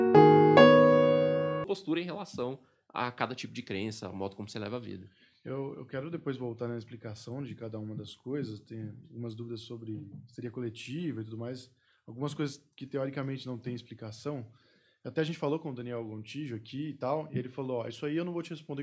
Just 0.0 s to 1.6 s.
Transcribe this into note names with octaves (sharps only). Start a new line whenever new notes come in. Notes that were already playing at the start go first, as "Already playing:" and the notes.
Already playing: A#3 F#4
D#3 G#4
B3 C#5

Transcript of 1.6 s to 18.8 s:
postura em relação a cada tipo de crença, o modo como você leva a vida. Eu, eu quero depois voltar na explicação de cada uma das coisas. Tem algumas dúvidas sobre seria coletiva e tudo mais. Algumas coisas que teoricamente não tem explicação. Até a gente falou com o Daniel Gontijo aqui e tal, e ele falou: Ó, isso aí eu não vou te responder